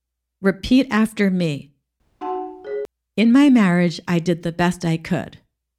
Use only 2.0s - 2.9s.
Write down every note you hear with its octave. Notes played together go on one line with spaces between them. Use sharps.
D#4 F#4 F#5 A5
G#4 C#5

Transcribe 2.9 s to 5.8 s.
In my marriage, I did the best I could.